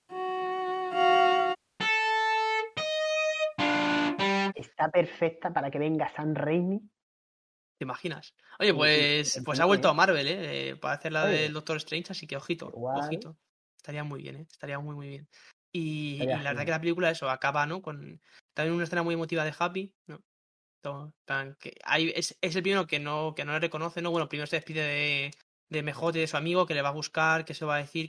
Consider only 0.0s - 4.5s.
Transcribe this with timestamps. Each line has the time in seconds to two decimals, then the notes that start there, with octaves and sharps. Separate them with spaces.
0.13 F#4
0.93 F#4 F5
1.81 A4
2.77 D#5
3.59 D4 F4
4.20 G3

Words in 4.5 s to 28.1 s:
Está perfecta para que venga Sam Raimi. ¿Te imaginas? Oye, pues, pues ha vuelto a Marvel, ¿eh? eh para hacer la del Doctor Strange, así que ojito, Igual. ojito. Estaría muy bien, ¿eh? Estaría muy, muy bien. Y, y, la verdad que la película eso acaba no con también una escena muy emotiva de Happy no tan, que hay, es, es, el primero que no que no le reconoce no bueno primero se despide de de Mejote de su amigo que le va a buscar que se va a decir